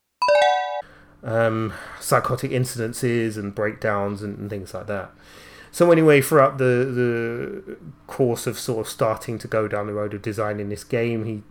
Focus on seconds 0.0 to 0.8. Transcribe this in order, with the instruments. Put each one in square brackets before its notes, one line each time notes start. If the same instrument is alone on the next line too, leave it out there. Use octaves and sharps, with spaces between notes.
[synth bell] B5
D5
G#5
F#5